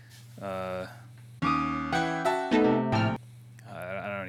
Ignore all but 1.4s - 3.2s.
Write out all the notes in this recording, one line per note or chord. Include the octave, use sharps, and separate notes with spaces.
D#2 C#4 D6 D#6
E3 E4 F#5 G5
F#4 E5 A5
A3 B3 D#4 A4
C3
A#1 A2 G5 A5 F6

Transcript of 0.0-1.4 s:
uh